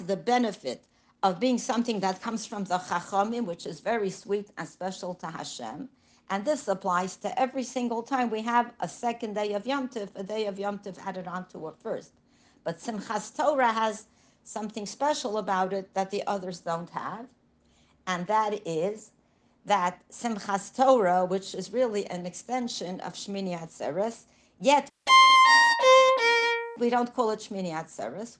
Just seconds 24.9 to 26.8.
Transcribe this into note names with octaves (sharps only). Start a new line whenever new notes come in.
C6
A#5
C5
A#4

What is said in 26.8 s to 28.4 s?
we don't call it Shmini Atzeres,